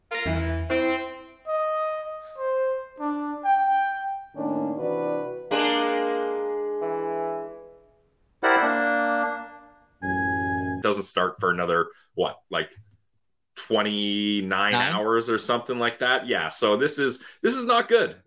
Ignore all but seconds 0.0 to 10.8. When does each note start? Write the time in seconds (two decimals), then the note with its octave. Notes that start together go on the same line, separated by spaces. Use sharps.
0.11 F4 A#4
0.26 E2 E3
0.70 C4 E4
1.48 D#5
2.38 C5
3.00 D4
3.45 G5
4.35 A2 D#3 A#3 C#4 D4
4.78 C3 E3 D4 F#4 B4 D5
5.51 G#3 A#3 D4 G#4
6.82 E3
8.43 E4 G4 A#4 C5 D5 F#5
8.63 A#3 D4
10.03 A1 F#2 G#5